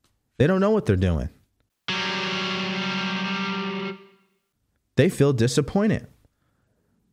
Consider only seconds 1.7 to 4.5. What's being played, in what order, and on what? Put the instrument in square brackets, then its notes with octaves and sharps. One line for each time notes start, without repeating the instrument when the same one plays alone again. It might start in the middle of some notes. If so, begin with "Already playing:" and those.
[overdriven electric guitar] F#3 G3